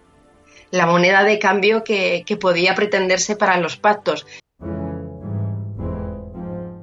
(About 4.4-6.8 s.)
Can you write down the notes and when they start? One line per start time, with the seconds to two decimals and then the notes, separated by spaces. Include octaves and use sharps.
4.61 F2 C#3 E3 G#3 C#4
5.18 G#1 G#2 E3 G3
5.76 F1 E2 E3 G#3 C4
6.34 G#2 F3 C4